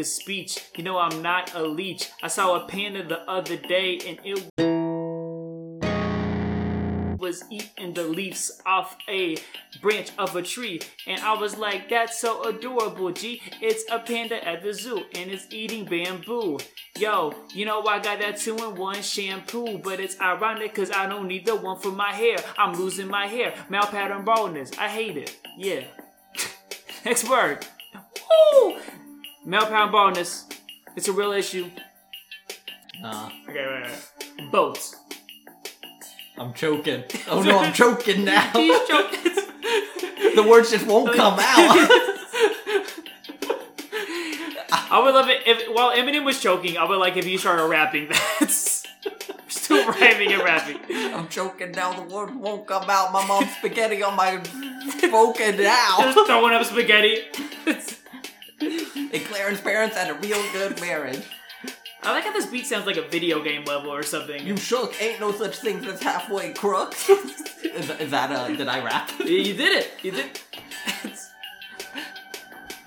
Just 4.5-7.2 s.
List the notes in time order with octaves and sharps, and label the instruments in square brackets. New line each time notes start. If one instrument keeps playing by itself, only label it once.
[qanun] E3 A#5
[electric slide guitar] F2 G#3 [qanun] D#5 C#6